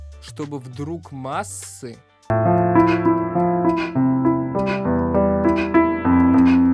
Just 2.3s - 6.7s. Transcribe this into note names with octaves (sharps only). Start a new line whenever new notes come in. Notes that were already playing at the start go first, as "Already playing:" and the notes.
Already playing: A2 F4
F3
E4
E4
F3
E4
C3
E4
G3
E2
G3
E4
E4
F2
F2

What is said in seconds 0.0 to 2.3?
чтобы вдруг массы,